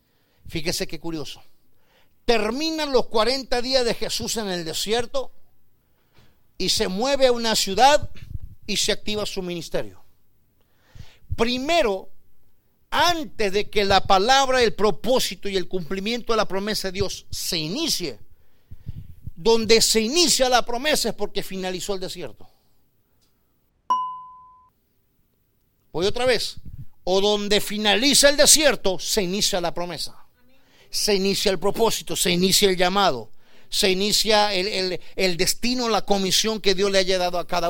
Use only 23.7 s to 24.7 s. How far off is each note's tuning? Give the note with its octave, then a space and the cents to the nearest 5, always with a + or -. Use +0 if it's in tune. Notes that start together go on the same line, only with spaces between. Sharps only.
B5 +40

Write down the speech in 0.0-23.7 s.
Fíjese qué curioso. Terminan los 40 días de Jesús en el desierto y se mueve a una ciudad y se activa su ministerio. Primero, antes de que la palabra, el propósito y el cumplimiento de la promesa de Dios se inicie, donde se inicia la promesa es porque finalizó el desierto.